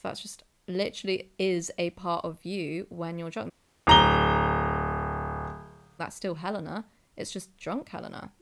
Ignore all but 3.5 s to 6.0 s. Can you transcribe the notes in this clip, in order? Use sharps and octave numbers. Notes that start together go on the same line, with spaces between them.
D1 A#5 G7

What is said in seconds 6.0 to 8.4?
That's still Helena. It's just drunk Helena.